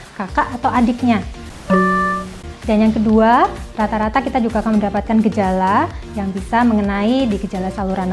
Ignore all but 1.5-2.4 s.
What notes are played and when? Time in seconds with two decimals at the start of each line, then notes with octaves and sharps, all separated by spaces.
1.70 F#3 F#4 D5